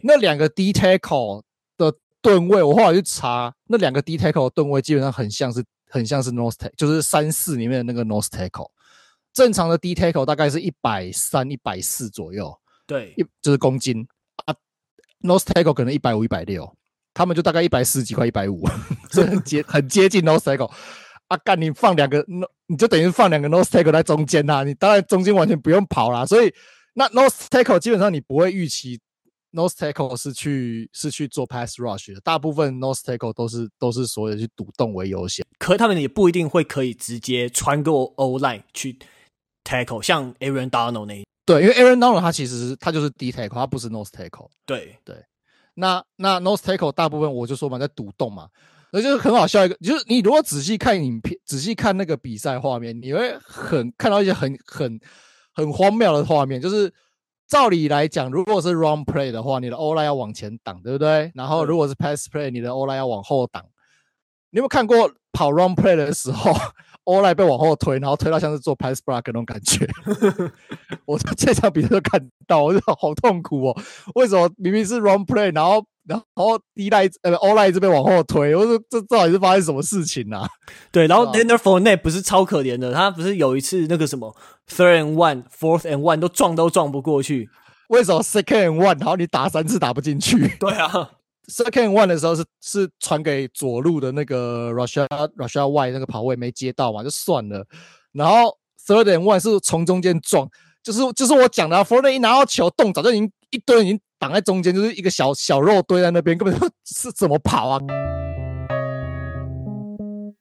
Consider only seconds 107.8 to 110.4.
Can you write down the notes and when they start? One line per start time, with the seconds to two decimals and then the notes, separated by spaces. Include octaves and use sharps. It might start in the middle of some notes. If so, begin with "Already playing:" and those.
Already playing: C#3
107.89 D5 E5
108.05 E2
108.37 C3
108.69 C3 C#5 D#5
109.02 E2
109.34 C3
109.66 G#3
109.99 G#3